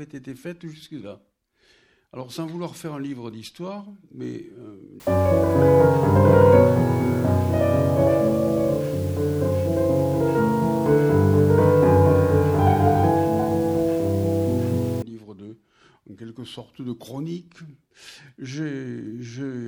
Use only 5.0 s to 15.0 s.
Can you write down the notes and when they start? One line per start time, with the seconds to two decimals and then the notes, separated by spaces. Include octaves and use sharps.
5.07 F#2 D5
5.25 C#5
5.31 E3
5.43 B4
5.55 C#3
5.62 B4
5.79 D#3 A#4
6.03 G2
6.15 C5
6.25 D#3 B4
6.33 A#4
6.41 B4
6.52 B2 C#5
6.76 E2
7.00 B2
7.24 F#2 D#5
7.48 E3
7.53 D#5
7.61 D5
7.73 C#3
7.96 E3 C#5
8.07 D5
8.17 A2 C#5
8.28 D5
8.38 C#5
8.45 E3 D5
8.58 C#5
8.69 D3 C5
8.93 F#2
9.16 D3
9.41 F#2 C5
9.66 E3
9.77 C5
9.89 C#3
10.14 E3 B4
10.20 A#4
10.35 A2 A#4
10.62 E3
10.86 D3
11.09 G2
11.33 D3
11.50 A#4
11.58 D#3 B4
11.82 F#2
11.94 B4
12.06 D#3
12.30 D3
12.54 G2 G5
12.67 F#5
12.79 D3 F5
12.87 F#5
12.95 G5
13.03 E3 G#5
13.27 A2
13.40 F#5
13.51 E3
13.75 E3
14.00 G2
14.23 E3
14.47 B2
14.71 E2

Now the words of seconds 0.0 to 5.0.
été faite jusque-là. Alors, sans vouloir faire un livre d'histoire, mais un